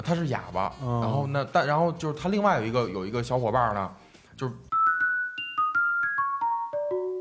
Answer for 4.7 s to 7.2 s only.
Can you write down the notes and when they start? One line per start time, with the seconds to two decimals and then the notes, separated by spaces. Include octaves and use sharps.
4.72 E6
4.87 F#6
5.01 F#6
5.38 F7
5.58 D#6
5.75 F6
6.03 G#6
6.18 C#6
6.41 A#5
6.73 D5
6.91 F#4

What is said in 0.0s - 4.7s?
他是哑巴。哦然后那但然后就是他另外有一个有一个小伙伴呢，就是